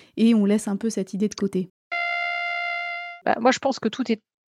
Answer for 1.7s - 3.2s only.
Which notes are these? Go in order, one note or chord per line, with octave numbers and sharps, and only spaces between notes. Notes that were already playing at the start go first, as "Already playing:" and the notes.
F5